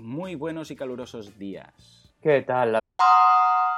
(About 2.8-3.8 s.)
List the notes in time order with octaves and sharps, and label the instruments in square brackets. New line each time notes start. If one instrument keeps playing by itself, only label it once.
[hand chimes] F#5 A#5 C6 D#6 F6